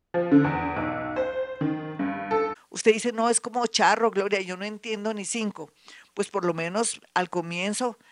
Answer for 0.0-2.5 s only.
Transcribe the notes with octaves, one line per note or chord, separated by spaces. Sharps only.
F3
D3
E2
B1
C5
D#3
G2
A4